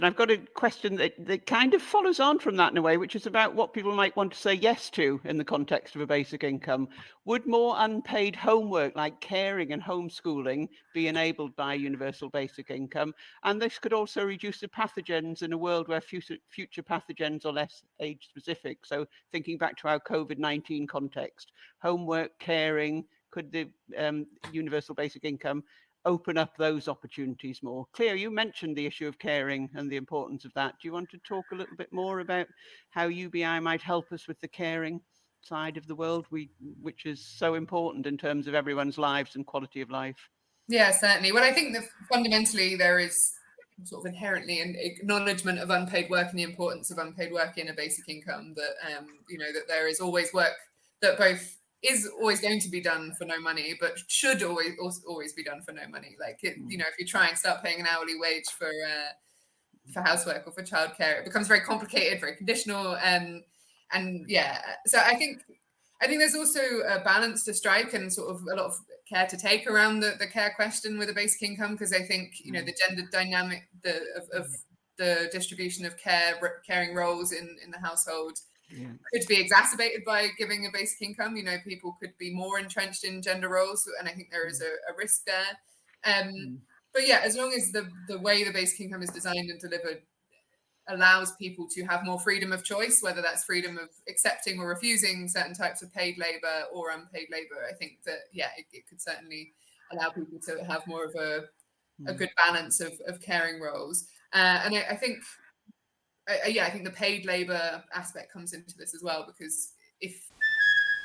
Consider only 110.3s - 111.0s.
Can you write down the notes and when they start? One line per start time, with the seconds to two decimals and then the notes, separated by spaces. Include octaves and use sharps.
110.41 A6
110.59 G#6
110.77 G#6